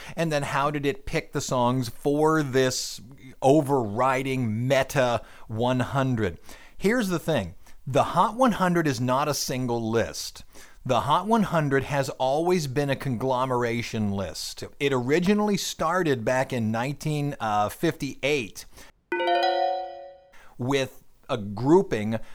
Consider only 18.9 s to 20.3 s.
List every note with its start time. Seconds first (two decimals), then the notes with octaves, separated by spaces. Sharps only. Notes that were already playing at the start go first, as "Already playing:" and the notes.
19.12 F4
19.20 C5
19.27 F5
19.35 C#5
19.43 F#5